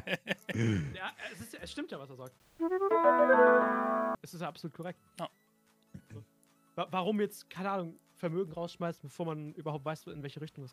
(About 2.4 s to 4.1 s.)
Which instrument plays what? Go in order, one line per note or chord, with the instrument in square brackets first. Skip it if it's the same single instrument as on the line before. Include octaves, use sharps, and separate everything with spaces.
[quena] E4
F#4
G4
[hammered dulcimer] E4 [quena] A4
[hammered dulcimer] B3 [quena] D5
[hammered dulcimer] B3 [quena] D5
[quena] C5
[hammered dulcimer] A3 [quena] B4
[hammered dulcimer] G3
G3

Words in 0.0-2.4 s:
Ja, es, ist, es stimmt ja, was er sagt.